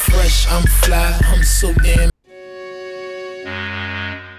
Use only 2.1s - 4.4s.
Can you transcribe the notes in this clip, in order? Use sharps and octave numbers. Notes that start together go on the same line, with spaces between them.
F#4 C#5
F#2 G#3